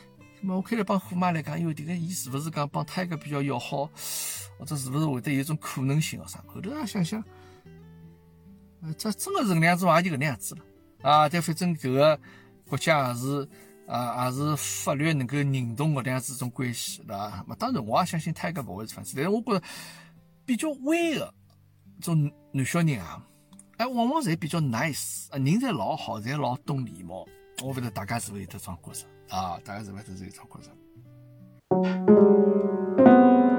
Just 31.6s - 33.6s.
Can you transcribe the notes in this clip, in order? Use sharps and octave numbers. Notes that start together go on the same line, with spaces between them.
F#3
G#3
G3
C4
B3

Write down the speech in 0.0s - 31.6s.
那么我开始帮虎妈来讲，因为这个伊是不是讲帮他一个比较要好？或者是不是会得有种可能性哦？啥？后头啊想想，呃，这真的是搿样子话，就搿能样子了啊。但反正搿个国家也是啊，还是法律能够认同搿能样子种关系，对伐？嘛，当然我也相信他应该勿会是犯罪，但是我觉着比较歪个种男小人啊，哎，往往侪比较 nice，啊，人侪老好，侪老懂礼貌。我勿晓得大家是勿是有得种觉着啊？大家是勿是有种觉着？